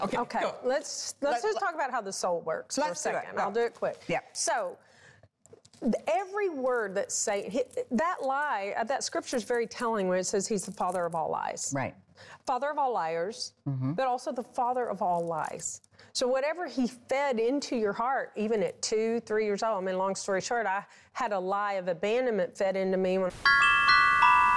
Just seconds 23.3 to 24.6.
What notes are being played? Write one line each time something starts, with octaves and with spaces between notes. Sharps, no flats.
C#6 F6 G#6 A6 B6
D6 E7 G7
C#6 D6 F#6 B6
A#5 B5 D6 E7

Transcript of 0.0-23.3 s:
Okay, Okay, go. let's let's Let- just talk about how the soul works for a Let's do it. second. I'll do it quick. Yeah. So every word that say that lie, uh, that scripture is very telling when it says he's the father of all lies. Right. Father of all liars, but also the father of all lies. So whatever he fed into your heart, even at two, three years old. I mean, long story short, I had a lie of abandonment fed into me when